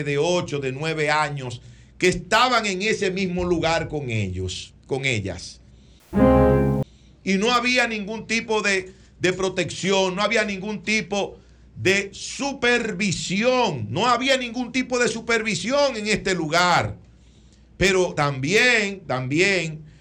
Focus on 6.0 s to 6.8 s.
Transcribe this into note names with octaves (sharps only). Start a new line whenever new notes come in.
C#2 C3 G#3 C4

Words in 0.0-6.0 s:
de 8, de 9 años que estaban en ese mismo lugar con ellos, con ellas.